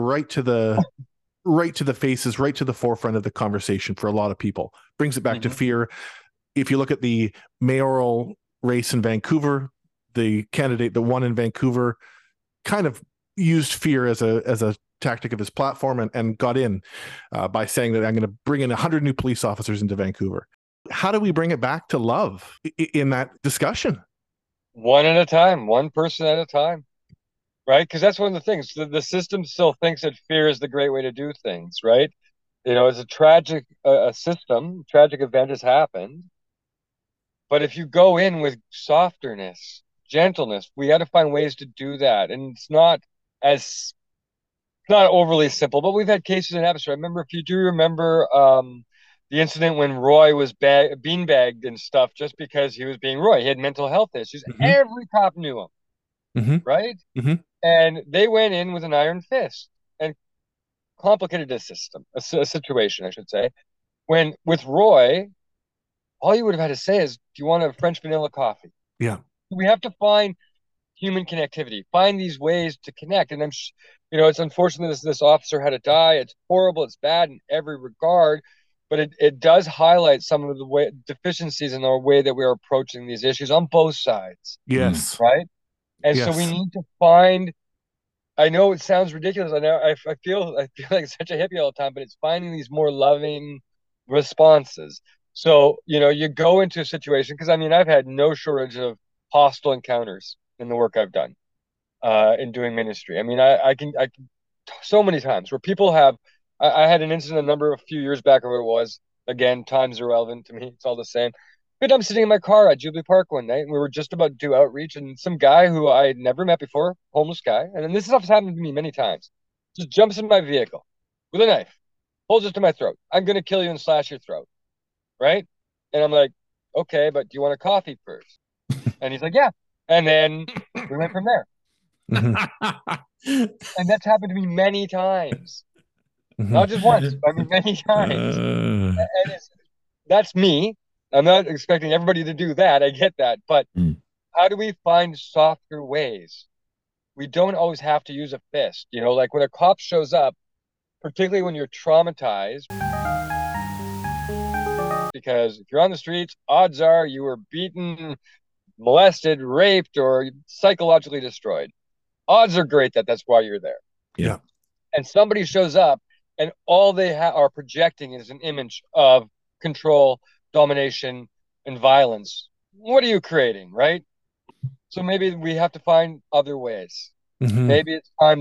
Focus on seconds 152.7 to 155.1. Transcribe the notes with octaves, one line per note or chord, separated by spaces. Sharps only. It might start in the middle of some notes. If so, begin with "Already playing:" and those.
Already playing: G#2 G3 G#5
D2 G5
D#5
D#3 F5
D#2 G#5
G2 A#5
G3
D2 G#5
G#3
D3 G5
G#4
F3 D5
D#5